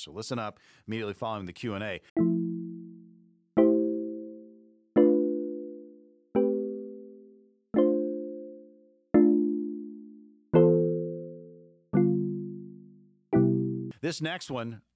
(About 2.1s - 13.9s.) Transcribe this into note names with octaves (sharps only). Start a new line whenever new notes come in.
F3 A3 E4
A3 E4 G4 C5
A3 D4 F4 B4
A3 C4 G4 B4
A3 D4 F4 C5
A3 D4 F4
E3 B3 F4 A4 C5
D3 G3 B3 F4
C3 G3 B3 E4 G4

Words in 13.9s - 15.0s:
This next one,